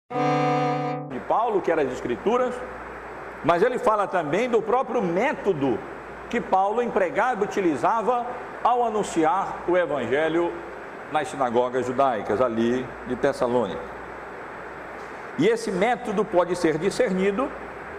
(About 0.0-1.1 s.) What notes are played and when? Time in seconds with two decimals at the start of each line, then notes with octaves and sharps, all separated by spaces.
0.12 D3 B3 C4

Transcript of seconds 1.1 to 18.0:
de Paulo, que eram as Escrituras, mas ele fala também do próprio método que Paulo empregava utilizava ao anunciar o Evangelho nas sinagogas judaicas ali de Tessalônica. E esse método pode ser discernido,